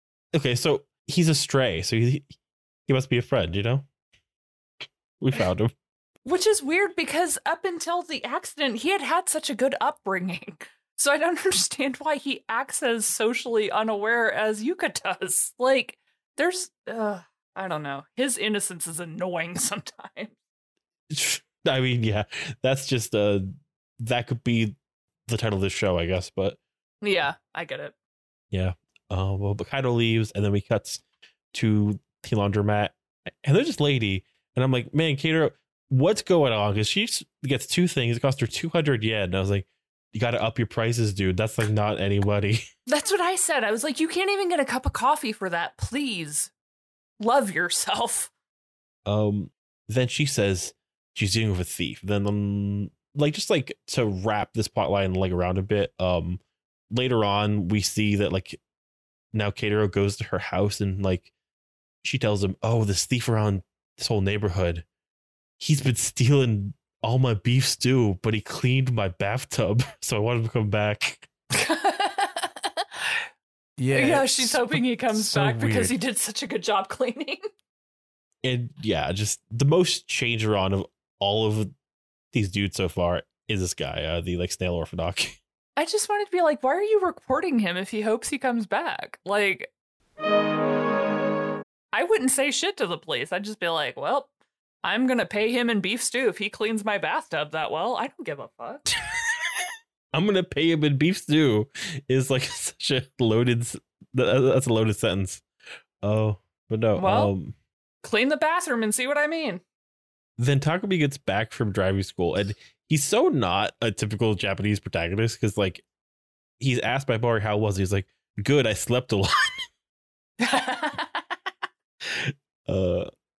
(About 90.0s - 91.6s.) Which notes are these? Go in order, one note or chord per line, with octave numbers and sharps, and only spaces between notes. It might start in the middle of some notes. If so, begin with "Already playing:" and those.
D#3 G#3 B3 D#5
C#5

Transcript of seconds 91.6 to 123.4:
I wouldn't say shit to the police. I'd just be like, well, I'm gonna pay him in beef stew if he cleans my bathtub that well. I don't give a fuck. I'm gonna pay him in beef stew is like such a loaded. That's a loaded sentence. Oh, but no. Well- um, Clean the bathroom and see what I mean. Then Takumi gets back from driving school, and he's so not a typical Japanese protagonist because like he's asked by Mari how was he? He's like, good. I slept a lot. Uh,